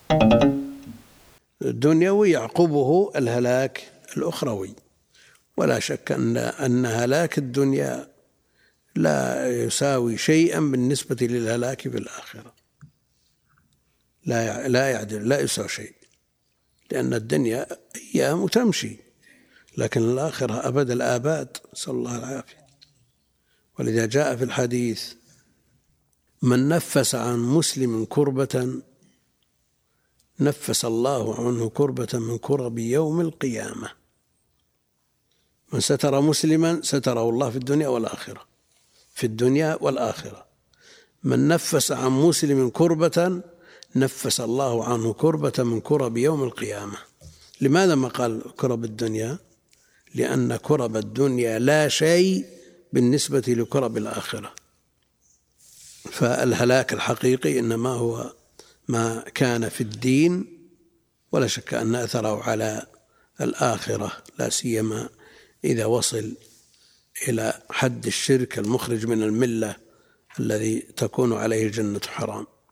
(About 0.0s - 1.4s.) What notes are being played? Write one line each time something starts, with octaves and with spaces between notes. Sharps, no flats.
D#3
A2
A#2
C#3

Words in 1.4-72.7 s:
دنيوي يعقبه الهلاك الأخروي. ولا شك أن أن هلاك الدنيا لا يساوي شيئا بالنسبة للهلاك في الآخرة. لا لا يعدل لا يساوي شيء. لأن الدنيا أيام تمشي لكن الآخرة أبد الآباد نسأل الله العافية. ولذا جاء في الحديث من نفس عن مسلم كربة نفس الله عنه كربة من كرب يوم القيامة. من ستر مسلما ستره الله في الدنيا والآخرة. في الدنيا والآخرة. من نفس عن مسلم كربة نفس الله عنه كربة من كرب يوم القيامة. لماذا ما قال كرب الدنيا؟ لأن كرب الدنيا لا شيء بالنسبة لكرب الآخرة. فالهلاك الحقيقي إنما هو ما كان في الدين ولا شك أن أثره على الآخرة لا سيما إذا وصل إلى حد الشرك المخرج من الملة الذي تكون عليه الجنة حرام.